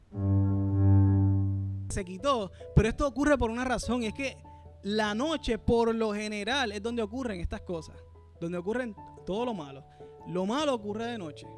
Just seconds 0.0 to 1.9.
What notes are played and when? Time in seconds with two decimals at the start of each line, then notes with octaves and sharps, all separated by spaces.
0.14 G2
0.71 G2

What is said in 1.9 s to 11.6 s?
se quitó. Pero esto ocurre por una razón, y es que la noche, por lo general, es donde ocurren estas cosas, donde ocurren todo lo malo. Lo malo ocurre de noche,